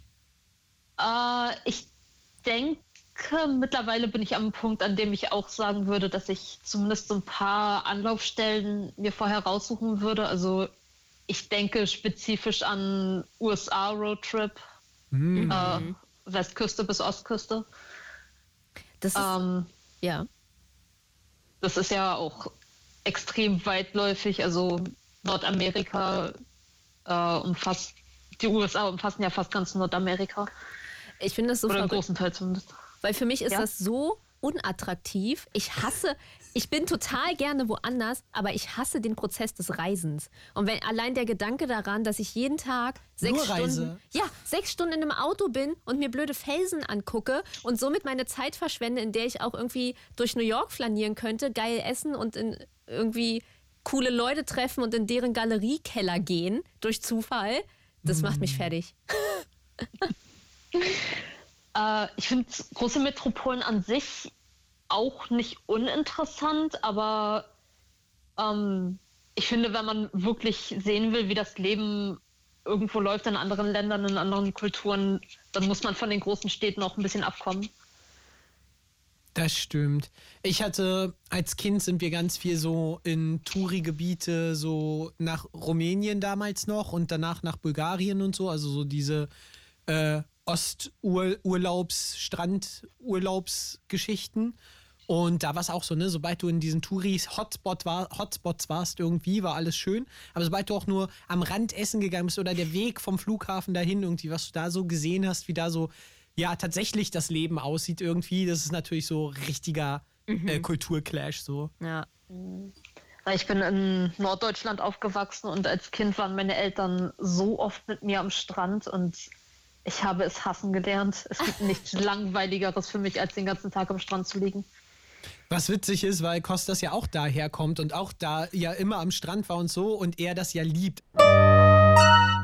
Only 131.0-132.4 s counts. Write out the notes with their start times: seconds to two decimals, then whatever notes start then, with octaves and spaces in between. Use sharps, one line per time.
131.19 G2 D5 D#5
131.96 A#5 E6 F#6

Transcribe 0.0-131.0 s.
Äh, ich denke, mittlerweile bin ich am Punkt, an dem ich auch sagen würde, dass ich zumindest so ein paar Anlaufstellen mir vorher raussuchen würde. Also ich denke spezifisch an USA-Roadtrip, äh, Westküste bis Ostküste. Das ist, Ähm, ja. das ist ja auch extrem weitläufig. Also Nordamerika äh, umfasst, die USA umfassen ja fast ganz Nordamerika. Ich finde das so Oder einen verrückt. großen Teil zumindest. Weil für mich ist Ja? das so unattraktiv. Ich hasse, ich bin total gerne woanders, aber ich hasse den Prozess des Reisens. Und wenn allein der Gedanke daran, dass ich jeden Tag sechs Nur Reise? Stunden, ja, sechs Stunden in einem Auto bin und mir blöde Felsen angucke und somit meine Zeit verschwende, in der ich auch irgendwie durch New York flanieren könnte, geil essen und in irgendwie coole Leute treffen und in deren Galeriekeller gehen durch Zufall, das macht mich fertig. Äh, ich finde große Metropolen an sich auch nicht uninteressant, aber ähm, ich finde, wenn man wirklich sehen will, wie das Leben irgendwo läuft in anderen Ländern, in anderen Kulturen, dann muss man von den großen Städten auch ein bisschen abkommen. Das stimmt. Ich hatte, als Kind sind wir ganz viel so in Touri-Gebiete, so nach Rumänien damals noch und danach nach Bulgarien und so, also so diese äh, Osturlaubs-, Strandurlaubsgeschichten. Und da war es auch so, ne, sobald du in diesen Touris-Hotspot war, Hotspots warst irgendwie, war alles schön. Aber sobald du auch nur am Rand essen gegangen bist oder der Weg vom Flughafen dahin irgendwie, was du da so gesehen hast, wie da so, ja, tatsächlich das Leben aussieht irgendwie, das ist natürlich so richtiger äh, Kulturclash so. Ja. Weil ich bin in Norddeutschland aufgewachsen und als Kind waren meine Eltern so oft mit mir am Strand und ich habe es hassen gelernt. Es gibt nichts Langweiligeres für mich, als den ganzen Tag am Strand zu liegen. Was witzig ist, weil Kostas ja auch daher kommt und auch da ja immer am Strand war und so und er das ja liebt.